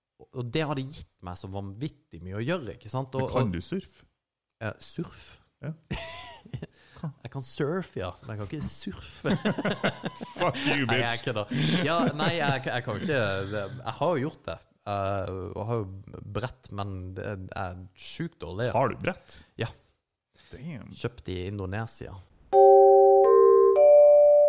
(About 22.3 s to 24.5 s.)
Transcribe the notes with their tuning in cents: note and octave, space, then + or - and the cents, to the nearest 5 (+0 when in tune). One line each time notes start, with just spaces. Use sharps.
G4 +0 C#5 -20 G5 -20
G4 +0 A#4 -30 C6 +0
D5 +0 F#5 -25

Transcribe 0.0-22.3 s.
og det hadde gitt meg så vanvittig mye å gjøre, ikke sant? Og, Kan du surfe? Uh, surf? Ja. Jeg kan surfe, ja, men jeg kan ikke surfe. Fuck you, Nei, jeg bitch! kødder. Ja, nei, jeg, jeg kan ikke Jeg har jo gjort det. Jeg har jo brett, men det er sjukt dårlig. Ja. Har du brett? Ja. Damn. Kjøpt i Indonesia,